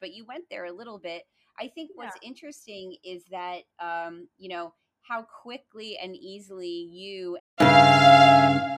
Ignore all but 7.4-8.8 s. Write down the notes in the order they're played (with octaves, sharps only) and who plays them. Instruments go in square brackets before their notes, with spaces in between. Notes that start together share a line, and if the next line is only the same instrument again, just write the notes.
[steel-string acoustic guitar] G2 C#3 [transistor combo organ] E5 G#5 [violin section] F5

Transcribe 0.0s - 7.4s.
But you went there a little bit. I think what's yeah. interesting is that, um, you know, how quickly and easily you